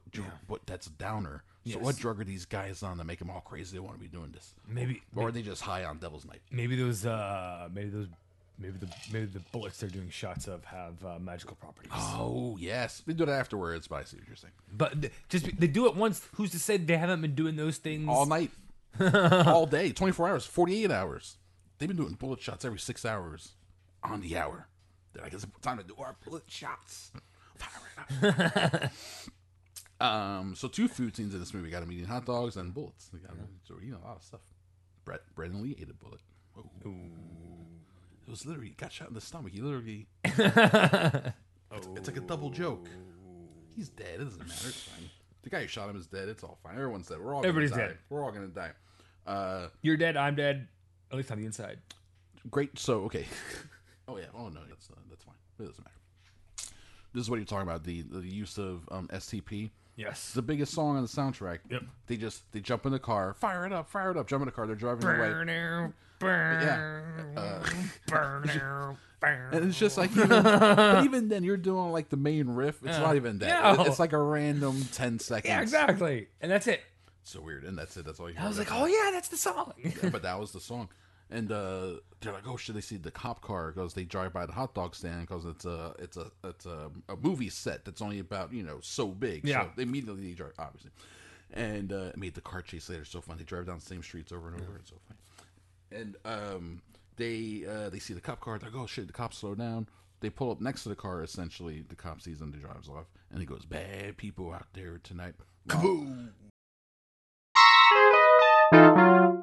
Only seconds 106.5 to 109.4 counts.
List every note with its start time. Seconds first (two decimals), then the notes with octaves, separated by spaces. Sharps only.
107.55 A#5 C6 C#6 E6 A#6 B6
107.91 G#4 C5
108.10 B4 D#5
108.39 D#5 A5
108.72 E3 D#4 F4 A4
108.95 F#3 F4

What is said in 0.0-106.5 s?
dr- What? That's a downer. So, what drug are these guys on that make them all crazy? They want to be doing this, Maybe, or are they just high on Devil's Night? maybe those, uh, maybe those, maybe the, maybe the bullets they're doing shots of have uh, magical properties. Oh yes, they do it afterwards. But I see what you're saying. But th- just be- they do it once. Who's to say they haven't been doing those things all night, all day, 24 hours, 48 hours. They've been doing bullet shots every six hours on the hour. They're like, it's time to do our bullet shots. Fire it up. um, so two food scenes in this movie. Got him eating hot dogs and bullets. They got so you know a lot of stuff. Brett, Brendan Lee ate a bullet. Whoa. It was literally got shot in the stomach. He literally. it's, it's like a double joke. He's dead. It doesn't matter. It's fine. The guy who shot him is dead. It's all fine. Everyone's dead. We're all Everybody's gonna die. dead. We're all gonna die. Uh, You're dead. I'm dead. At least on the inside. great. So okay. oh yeah. Oh no, that's uh, that's fine. It doesn't matter. This is what you're talking about. The the use of um, STP. Yes. The biggest song on the soundtrack. Yep. They just they jump in the car, fire it up, fire it up, jump in the car. They're driving away. Yeah. Uh, and it's just like, even, but even then, you're doing like the main riff. It's not even that. No. It's like a random ten seconds. Yeah, exactly. And that's it. So weird, and that's it. That's all you. I was like, oh yeah, that's the song. yeah, but that was the song. And uh, they're like, "Oh, should they see the cop car?" Because they drive by the hot dog stand because it's a it's a it's a, a movie set that's only about you know so big. Yeah. So they immediately they drive obviously, and uh, it made the car chase later so fun. They drive down the same streets over and over. It's so fun. And um, they uh, they see the cop car. They're like, "Oh shit!" The cops slow down. They pull up next to the car. Essentially, the cop sees them. He drives off, and he goes, "Bad people out there tonight." Kaboom!